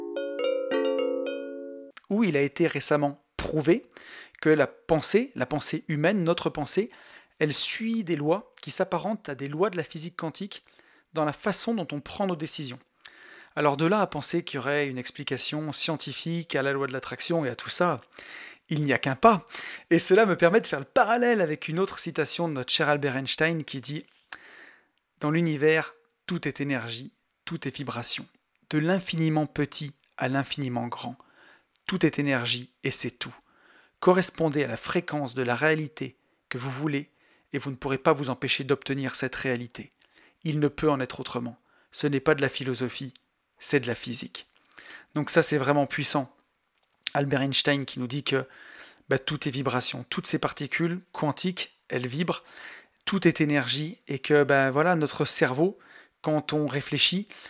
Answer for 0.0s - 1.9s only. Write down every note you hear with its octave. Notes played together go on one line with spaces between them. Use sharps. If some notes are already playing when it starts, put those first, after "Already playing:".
Already playing: D4 F4 G#4
C#5
B4
C5
C#4 F4 A4 C5
C5
B4
C#5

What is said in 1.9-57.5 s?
où il a été récemment prouvé que la pensée, la pensée humaine, notre pensée, elle suit des lois qui s'apparentent à des lois de la physique quantique dans la façon dont on prend nos décisions. Alors de là à penser qu'il y aurait une explication scientifique à la loi de l'attraction et à tout ça, il n'y a qu'un pas. Et cela me permet de faire le parallèle avec une autre citation de notre cher Albert Einstein qui dit Dans l'univers, tout est énergie, tout est vibration. De l'infiniment petit à l'infiniment grand. Tout est énergie et c'est tout. Correspondez à la fréquence de la réalité que vous voulez et vous ne pourrez pas vous empêcher d'obtenir cette réalité. Il ne peut en être autrement. Ce n'est pas de la philosophie, c'est de la physique. Donc ça c'est vraiment puissant. Albert Einstein qui nous dit que bah, tout est vibration, toutes ces particules quantiques, elles vibrent, tout est énergie et que bah, voilà notre cerveau, quand on réfléchit,